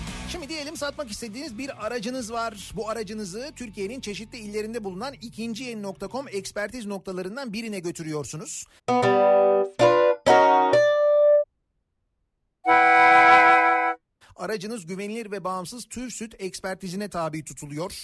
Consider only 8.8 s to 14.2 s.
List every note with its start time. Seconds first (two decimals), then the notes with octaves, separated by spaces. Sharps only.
8.88 B3
9.02 G3 B3
9.79 D4 F4 B4
10.26 C#4 D#4 F#4 A#4
10.73 D5
12.66 E4 B4 F#5 G5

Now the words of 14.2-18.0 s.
Aracınız güvenilir ve bağımsız tüv süt ekspertizine tabi tutuluyor.